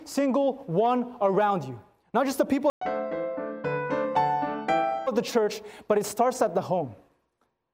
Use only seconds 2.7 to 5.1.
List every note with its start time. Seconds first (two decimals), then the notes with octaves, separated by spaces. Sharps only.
2.81 F#5
2.85 A3 D4 C5 E5
3.11 E3 C5 E5
3.37 A3 D4
3.64 D3 B4
3.89 A3 D4 C5
4.15 D3 F#5 A5
4.42 A3 D4
4.68 E3 E5 G5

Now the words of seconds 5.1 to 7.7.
of the church, but it starts at the home.